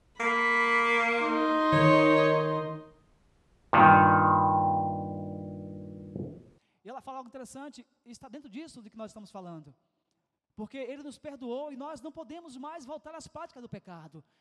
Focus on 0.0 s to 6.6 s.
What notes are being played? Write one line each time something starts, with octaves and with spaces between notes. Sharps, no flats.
A#3 B5
D#4 C6
D#3 C#5
G2 A#2 D#3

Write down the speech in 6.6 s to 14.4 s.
E ela fala algo interessante e está dentro disso de que nós estamos falando. Porque Ele nos perdoou e nós não podemos mais voltar às práticas do pecado.